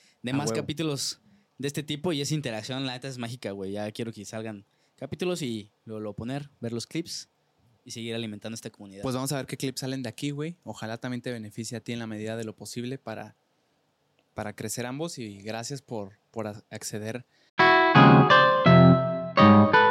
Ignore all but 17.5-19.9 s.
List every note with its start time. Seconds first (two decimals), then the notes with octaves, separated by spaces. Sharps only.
17.59 E4 F#4
17.95 D#2 C#3 F3 G#3 C4 F#4 G#4
18.30 C5 D5
18.66 F2 C3 E5
19.37 G#2 D#3 G3 C#5 D#5
19.73 A4 B4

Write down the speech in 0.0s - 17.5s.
más capítulos de este tipo y esa interacción, la neta es mágica, güey. Ya quiero que salgan capítulos y luego lo poner, ver los clips y seguir alimentando esta comunidad. Pues vamos a ver qué clips salen de aquí, güey. Ojalá también te beneficie a ti en la medida de lo posible para, para crecer ambos y gracias por, por acceder